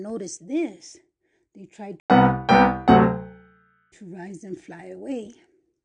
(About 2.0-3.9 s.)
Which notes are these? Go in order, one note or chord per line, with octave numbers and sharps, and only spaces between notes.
C2 C3 G3 B3 F#5
C2 C3 G3 B3 G5
D2 C3 F#3 A3 F#5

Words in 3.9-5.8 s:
to rise and fly away,